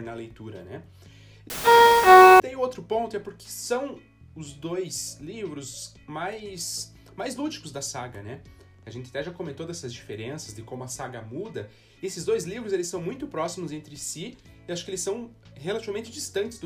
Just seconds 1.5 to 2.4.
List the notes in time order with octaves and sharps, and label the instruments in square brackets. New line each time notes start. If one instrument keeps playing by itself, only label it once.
[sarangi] A#4
F#4